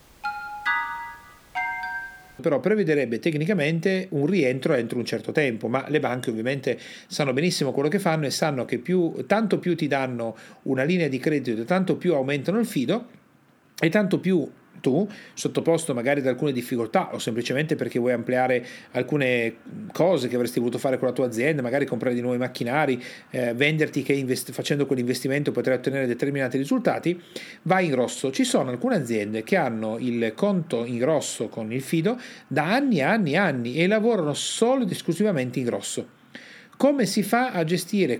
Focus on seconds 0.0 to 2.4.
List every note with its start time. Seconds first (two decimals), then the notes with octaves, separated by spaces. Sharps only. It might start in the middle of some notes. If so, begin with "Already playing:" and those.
0.24 G#5 F6
0.66 A#5 D6 D#6 F#6 G#6 B6
1.55 F#5 A#5 G6 C7
1.83 G6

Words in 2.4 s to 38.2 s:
però prevederebbe tecnicamente un rientro entro un certo tempo, ma le banche ovviamente sanno benissimo quello che fanno e sanno che più, tanto più ti danno una linea di credito, tanto più aumentano il fido e tanto più tu, sottoposto magari ad alcune difficoltà o semplicemente perché vuoi ampliare alcune cose che avresti voluto fare con la tua azienda, magari comprare di nuovi macchinari, eh, venderti che invest- facendo quell'investimento potrai ottenere determinati risultati, vai in rosso. Ci sono alcune aziende che hanno il conto in rosso con il fido da anni e anni e anni e lavorano solo ed esclusivamente in rosso. Come si fa a gestire